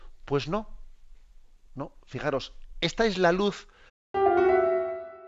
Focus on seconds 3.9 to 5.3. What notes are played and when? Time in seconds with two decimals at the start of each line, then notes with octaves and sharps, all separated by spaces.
4.14 G4
4.26 F4
4.37 F#4
4.49 E5